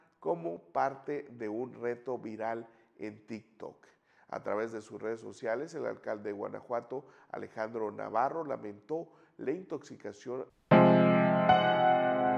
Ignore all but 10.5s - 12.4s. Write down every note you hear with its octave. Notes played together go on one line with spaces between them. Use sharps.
C3 F3 G#3
F#5